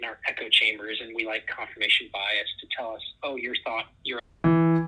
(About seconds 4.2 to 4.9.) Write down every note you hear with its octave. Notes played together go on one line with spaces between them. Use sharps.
E3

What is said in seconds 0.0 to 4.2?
in our echo chambers and we like confirmation bias to tell us, oh, your thought, your